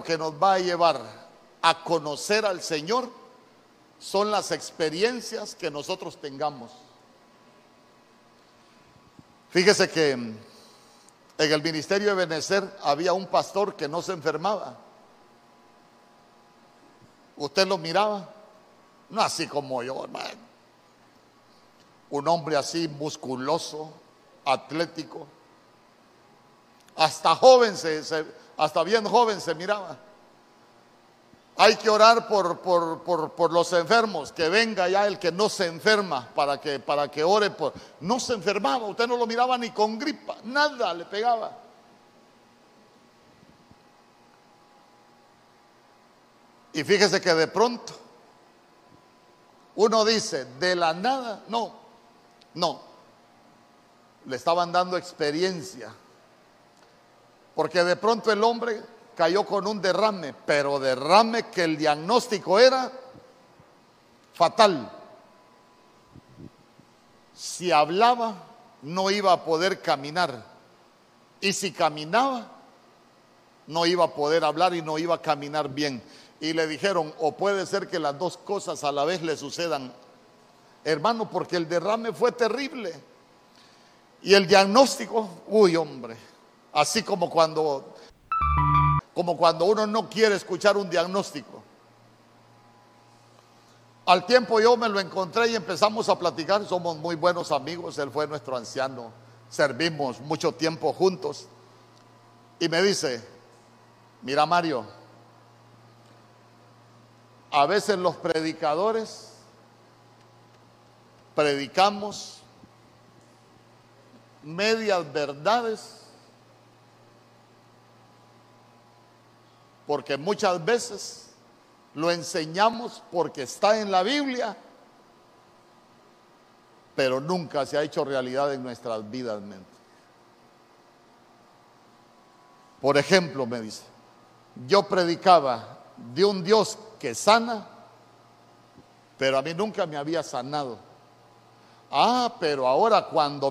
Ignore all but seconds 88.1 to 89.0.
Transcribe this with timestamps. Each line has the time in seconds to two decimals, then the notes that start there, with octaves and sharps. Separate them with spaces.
88.32 E6
88.41 D2 D6
88.57 D3 B5
88.74 D6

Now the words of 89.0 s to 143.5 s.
como cuando uno no quiere escuchar un diagnóstico. Al tiempo yo me lo encontré y empezamos a platicar, somos muy buenos amigos, él fue nuestro anciano, servimos mucho tiempo juntos. Y me dice, mira Mario, a veces los predicadores predicamos medias verdades porque muchas veces lo enseñamos porque está en la Biblia, pero nunca se ha hecho realidad en nuestras vidas. Por ejemplo, me dice, yo predicaba de un Dios que sana, pero a mí nunca me había sanado. Ah, pero ahora cuando